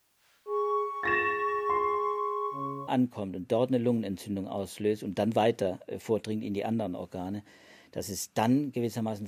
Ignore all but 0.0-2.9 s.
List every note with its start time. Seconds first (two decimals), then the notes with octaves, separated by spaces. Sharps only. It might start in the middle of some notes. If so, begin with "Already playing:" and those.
0.47 G#4 C#6
1.03 G#4 A6 A#6 E7
1.69 C6
2.53 C#3